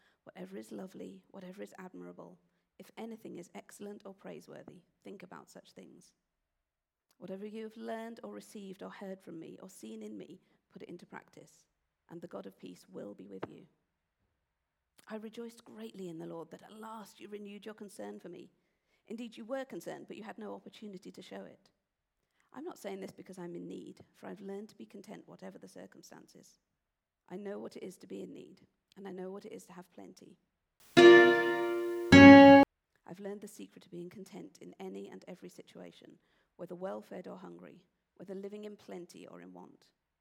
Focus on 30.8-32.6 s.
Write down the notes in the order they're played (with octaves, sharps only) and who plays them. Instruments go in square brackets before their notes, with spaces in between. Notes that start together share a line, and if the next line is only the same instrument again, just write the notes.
[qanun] F4 A#4 D5
[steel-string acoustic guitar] C#4 [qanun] C#5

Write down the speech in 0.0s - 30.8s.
whatever is lovely, whatever is admirable, if anything is excellent or praiseworthy, think about such things. Whatever you have learned or received or heard from me or seen in me, put it into practice, and the God of peace will be with you. I rejoiced greatly in the Lord that at last you renewed your concern for me. Indeed, you were concerned, but you had no opportunity to show it. I'm not saying this because I'm in need, for I've learned to be content whatever the circumstances. I know what it is to be in need, and I know what it is to have plenty.